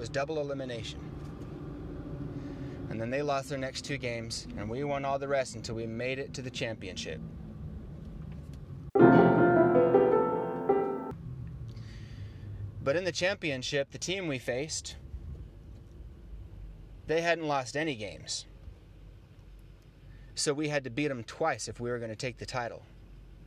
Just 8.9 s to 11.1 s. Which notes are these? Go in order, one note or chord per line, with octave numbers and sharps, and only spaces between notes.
G4
E1 D2 C3 F3 F4
G4
F4
E4
B3
G4
A4
G4